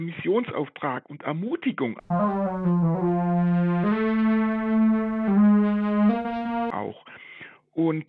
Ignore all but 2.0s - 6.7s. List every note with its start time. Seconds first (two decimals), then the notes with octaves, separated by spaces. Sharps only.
2.10 F3
2.19 G#3
2.28 G3
2.46 F#3
2.65 F3
2.82 E3
2.95 F#3
3.01 F3
3.83 G#3
3.92 A3
5.28 G3
5.37 G#3
6.09 A#3
6.25 A#3
6.45 A#3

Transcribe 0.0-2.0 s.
Missionsauftrag und Ermutigung